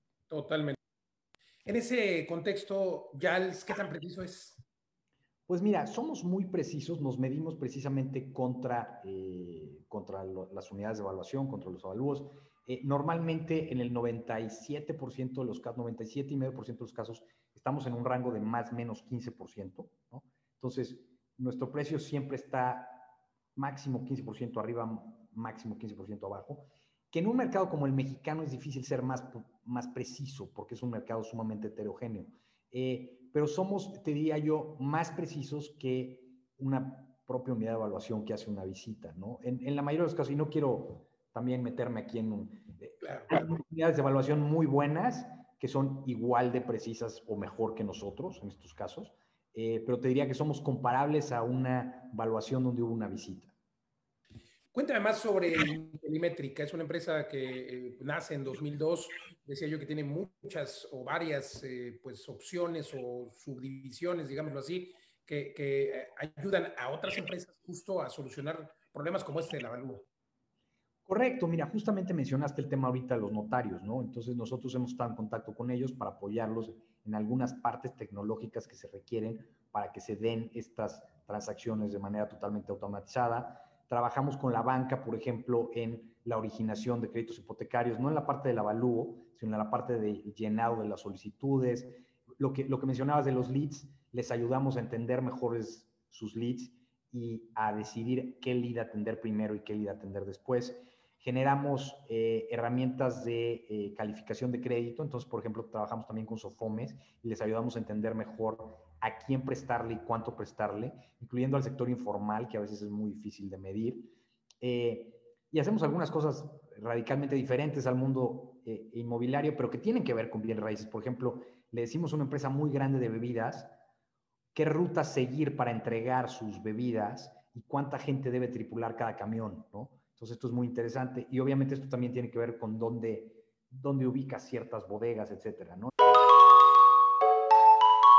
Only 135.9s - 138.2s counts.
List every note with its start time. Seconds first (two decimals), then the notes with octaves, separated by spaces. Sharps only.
135.99 G#4 B4 D#5 F#5 B5
136.14 D#6
136.29 C#6
136.40 C#6
136.50 D#6
136.60 D#6
136.75 C#6
137.21 A4 C#5 F#5
137.51 A5
137.81 B5
138.03 C#6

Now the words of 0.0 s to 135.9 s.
Totalmente. En ese contexto, Yals, ¿qué tan preciso es? Pues mira, somos muy precisos, nos medimos precisamente contra, eh, contra las unidades de evaluación, contra los avalúos. Eh, normalmente en el 97% de los casos, 97,5% de los casos, estamos en un rango de más o menos 15%, ¿no? Entonces, nuestro precio siempre está máximo 15% arriba, máximo 15% abajo que en un mercado como el mexicano es difícil ser más, más preciso porque es un mercado sumamente heterogéneo. Eh, pero somos, te diría yo, más precisos que una propia unidad de evaluación que hace una visita, ¿no? En, la mayoría de los casos, y no quiero también meterme aquí en un... Eh, unidades de evaluación muy buenas que son igual de precisas o mejor que nosotros en estos casos, eh, pero te diría que somos comparables a una evaluación donde hubo una visita. Cuéntame más sobre Intelimétrica. Es una empresa que eh, nace en 2002. Decía yo que tiene muchas o varias eh, pues, opciones o subdivisiones, digámoslo así, que, eh, ayudan a otras empresas justo a solucionar problemas como este del avalúo. Correcto, mira, justamente mencionaste el tema ahorita de los notarios, ¿no? Entonces nosotros hemos estado en contacto con ellos para apoyarlos en algunas partes tecnológicas que se requieren para que se den estas transacciones de manera totalmente automatizada Trabajamos con la banca, por ejemplo, en la originación de créditos hipotecarios, no en la parte del avalúo, sino en la parte de llenado de las solicitudes. Lo que, lo que mencionabas de los leads, les ayudamos a entender mejores sus leads y a decidir qué lead atender primero y qué lead atender después. Generamos eh, herramientas de eh, calificación de crédito, entonces, por ejemplo, trabajamos también con Sofomes y les ayudamos a entender mejor a quién prestarle y cuánto prestarle, incluyendo al sector informal, que a veces es muy difícil de medir. Eh, y hacemos algunas cosas radicalmente diferentes al mundo inmobiliario, pero que tienen que ver con bienes raíces. Por ejemplo, le decimos a una empresa muy grande de bebidas qué ruta seguir para entregar sus bebidas y cuánta gente debe tripular cada camión, ¿no? Entonces esto es muy interesante y obviamente esto también tiene que ver con dónde, dónde ubicas ciertas bodegas, etcétera, ¿no?